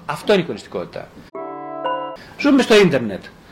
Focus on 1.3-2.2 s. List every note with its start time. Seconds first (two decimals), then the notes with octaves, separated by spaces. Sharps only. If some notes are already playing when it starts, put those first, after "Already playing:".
1.35 D3 E4 G4 E5
1.85 C5 B5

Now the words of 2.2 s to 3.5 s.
Ζούμε στο ίντερνετ.